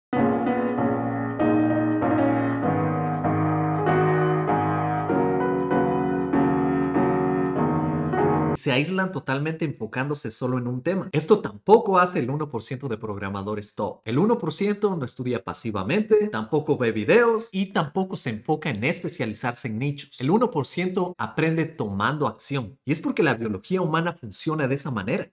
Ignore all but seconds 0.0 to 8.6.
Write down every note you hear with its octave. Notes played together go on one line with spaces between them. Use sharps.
B3
A#1 A#2 G#3 C#4
B3
A#1 A#2 G#3 C#4
A#1 A#2 G#3 D#4
D#4
A#1 A#2 G#3 C#4
D#4
C#4
G#1 G#2 D#3 B3
G#1 G#2 D#3
G#4
G#1 G#2 D#3 F#4
G#1 G#2 D#3 G#4
D#2 C#3 F#3 A#4
B4
D#2 C#3 F#3 B4
D#2 C#3 F#3
D#2 C#3 F#3
F#1 E2 D#3 G#3
F#4
F#1 E2 D#3 G#3 G#4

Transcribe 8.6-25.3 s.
se aíslan totalmente enfocándose solo en un tema. Esto tampoco hace el 1% de programadores top. El 1% no estudia pasivamente, tampoco ve videos y tampoco se enfoca en especializarse en nichos. El 1% aprende tomando acción y es porque la biología humana funciona de esa manera.